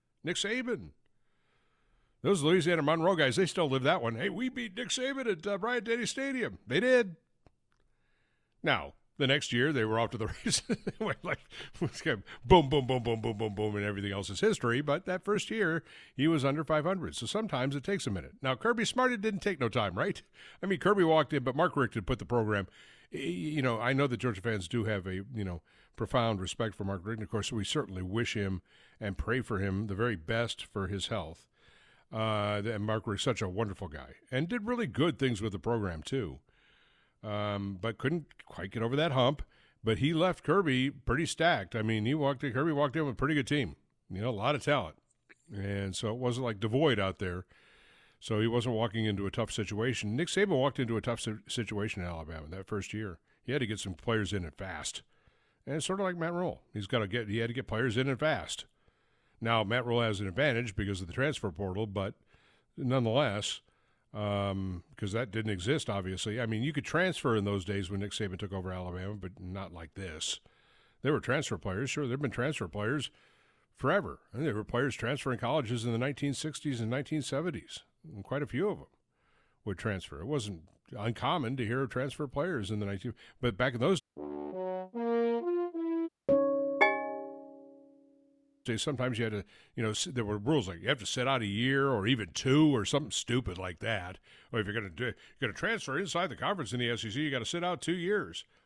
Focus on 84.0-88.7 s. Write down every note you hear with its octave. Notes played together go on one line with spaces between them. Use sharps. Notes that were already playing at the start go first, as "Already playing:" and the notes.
D2
F#3
A#3
F4
E4
C#4 D#4 C#5
G4 D#5 G#5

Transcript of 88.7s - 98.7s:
days sometimes you had to you know there were rules like you have to sit out a year or even two or something stupid like that or if you're going to do you're going to transfer inside the conference in the SEC you got to sit out 2 years